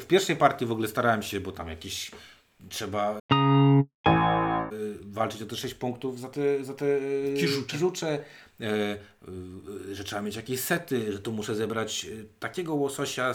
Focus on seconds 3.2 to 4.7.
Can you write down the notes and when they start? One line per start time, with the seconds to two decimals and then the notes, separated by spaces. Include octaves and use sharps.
3.31 C#3 A#5 D#6
4.06 A1 G#5